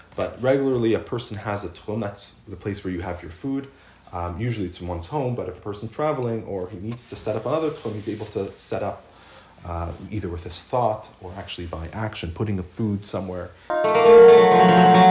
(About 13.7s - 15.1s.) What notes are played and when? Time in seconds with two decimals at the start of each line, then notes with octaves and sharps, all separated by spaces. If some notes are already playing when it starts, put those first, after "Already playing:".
Already playing: D#4 F4
13.84 A3
13.95 A#3
14.05 A3
14.17 F#3
14.28 A3
14.37 F#3
14.51 F3
14.59 F#3
14.68 F3
14.77 F#3
14.85 F3
14.94 F#3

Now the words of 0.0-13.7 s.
But regularly, a person has a tchum. That's the place where you have your food. Um, usually, it's in one's home. But if a person's traveling or he needs to set up another tchum, he's able to set up uh, either with his thought or actually by action, putting the food somewhere,